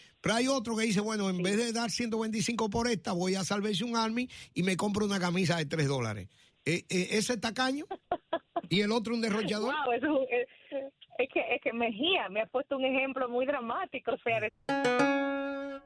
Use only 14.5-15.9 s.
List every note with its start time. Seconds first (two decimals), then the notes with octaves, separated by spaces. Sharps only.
14.69 C#4
14.84 B3
14.99 C#4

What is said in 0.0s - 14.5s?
Pero hay otro que dice, bueno, en vez de dar 125 por esta, voy a Salvation Army y me compro una camisa de 3 dólares. Eh, eh, ¿Ese es tacaño? ¿Y el otro un derrochador? Wow, eso es, es que es que Mejía me ha puesto un ejemplo muy dramático, o sea, de